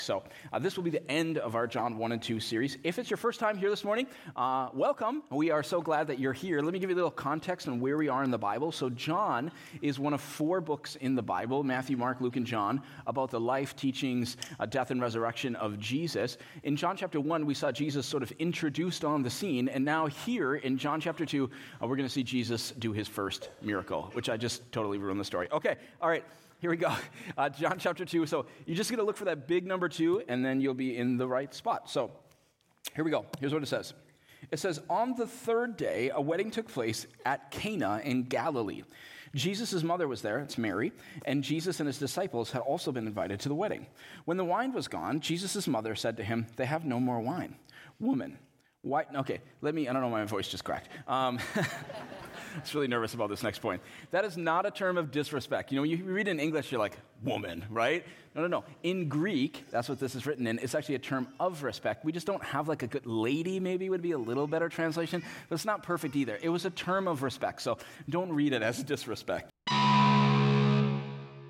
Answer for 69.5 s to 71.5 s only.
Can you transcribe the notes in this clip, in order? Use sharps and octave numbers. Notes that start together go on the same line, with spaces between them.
C#2 B5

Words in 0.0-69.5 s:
So, uh, this will be the end of our John 1 and 2 series. If it's your first time here this morning, uh, welcome. We are so glad that you're here. Let me give you a little context on where we are in the Bible. So, John is one of four books in the Bible Matthew, Mark, Luke, and John about the life, teachings, uh, death, and resurrection of Jesus. In John chapter 1, we saw Jesus sort of introduced on the scene, and now here in John chapter 2, uh, we're going to see Jesus do his first miracle, which I just totally ruined the story. Okay, all right. Here we go. Uh, John chapter 2. So you're just going to look for that big number 2, and then you'll be in the right spot. So here we go. Here's what it says. It says, On the third day, a wedding took place at Cana in Galilee. Jesus' mother was there, it's Mary, and Jesus and his disciples had also been invited to the wedding. When the wine was gone, Jesus' mother said to him, They have no more wine. Woman, why? Okay, let me, I don't know, my voice just cracked. Um, was really nervous about this next point. That is not a term of disrespect. You know, when you read in English, you're like, woman, right? No, no, no. In Greek, that's what this is written in, it's actually a term of respect. We just don't have like a good lady, maybe would be a little better translation, but it's not perfect either. It was a term of respect, so don't read it as disrespect.